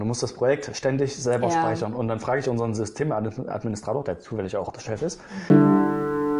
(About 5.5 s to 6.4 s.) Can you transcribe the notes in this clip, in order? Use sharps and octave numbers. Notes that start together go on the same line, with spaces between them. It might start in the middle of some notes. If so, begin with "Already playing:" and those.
Already playing: D3 G3 E4 G4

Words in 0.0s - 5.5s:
Du musst das Projekt ständig selber Ja. speichern. Und dann frage ich unseren Systemadministrator, der zufällig auch der Chef ist,